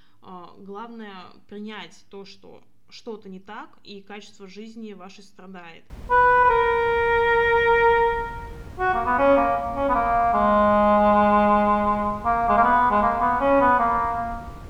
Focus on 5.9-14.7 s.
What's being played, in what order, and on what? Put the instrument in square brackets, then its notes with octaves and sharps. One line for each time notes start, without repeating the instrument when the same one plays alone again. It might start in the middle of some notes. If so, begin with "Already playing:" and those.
[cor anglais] B4
B4
A#4
F#4
A#3
B3
C#4
A#3
C#4
B3
A#3
G#3
A#3
G#3
A#3
B3
G#3
A#3
B3
C#4
B3
A#3